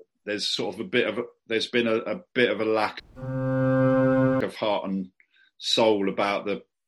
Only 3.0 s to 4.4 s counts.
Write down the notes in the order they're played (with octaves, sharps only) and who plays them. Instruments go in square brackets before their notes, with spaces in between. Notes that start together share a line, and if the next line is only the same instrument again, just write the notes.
[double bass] C3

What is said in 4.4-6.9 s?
of heart and soul about the